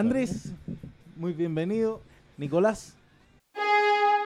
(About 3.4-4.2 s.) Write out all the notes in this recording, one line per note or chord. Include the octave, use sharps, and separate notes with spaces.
G#4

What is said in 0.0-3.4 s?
Andrés, muy bienvenido. Nicolás,